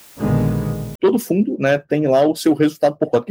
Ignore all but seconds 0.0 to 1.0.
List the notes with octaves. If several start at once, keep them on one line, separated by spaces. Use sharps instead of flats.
A#1 B2 D3 D#3 G#3 B3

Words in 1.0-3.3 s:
Todo fundo né, tem lá o seu resultado por cota.